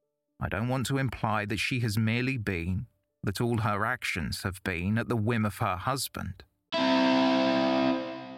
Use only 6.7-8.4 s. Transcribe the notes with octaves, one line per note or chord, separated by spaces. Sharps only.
C4 E4